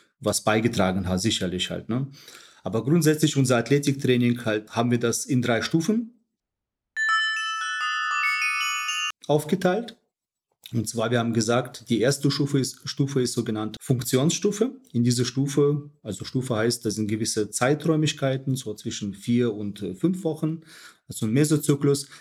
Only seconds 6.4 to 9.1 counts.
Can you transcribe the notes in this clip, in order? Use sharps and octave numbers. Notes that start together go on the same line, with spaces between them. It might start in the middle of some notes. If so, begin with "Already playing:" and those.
A6
E6
E7
F#6
D#6
D6
C#7
D#7
F#7
F7